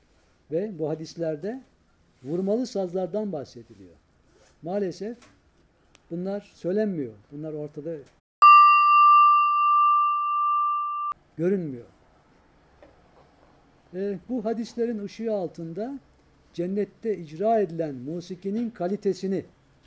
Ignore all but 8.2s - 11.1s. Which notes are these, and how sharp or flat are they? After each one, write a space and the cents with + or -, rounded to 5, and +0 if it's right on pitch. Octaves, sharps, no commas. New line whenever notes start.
D6 +10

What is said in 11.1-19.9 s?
görünmüyor. Ee, bu hadislerin ışığı altında cennette icra edilen musikinin kalitesini